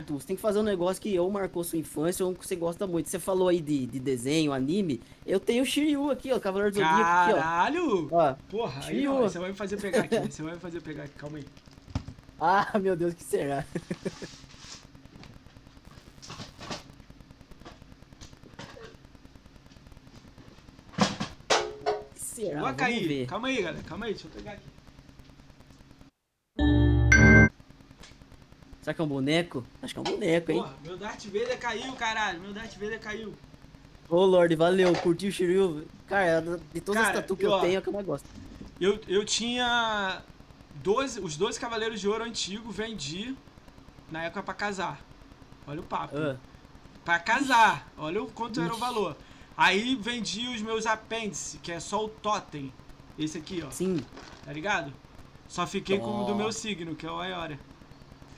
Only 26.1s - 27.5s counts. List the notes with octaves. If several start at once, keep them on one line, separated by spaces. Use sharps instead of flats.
C#2 A#2 D4
D#2 A2 G6 C7